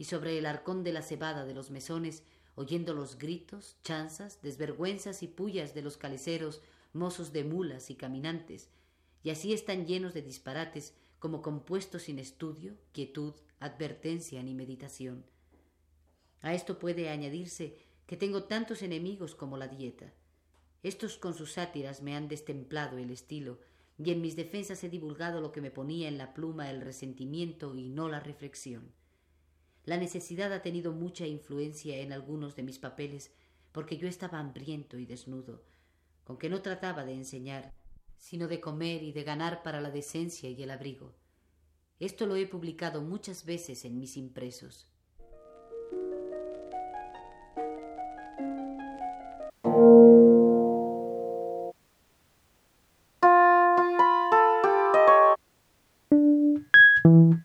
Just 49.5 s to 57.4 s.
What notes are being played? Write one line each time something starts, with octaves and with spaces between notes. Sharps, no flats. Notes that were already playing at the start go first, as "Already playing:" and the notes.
A#2 D#3 F3 A#3
F4
F4
B5
A4
G4
D#5
C#5
D4
G#6
E3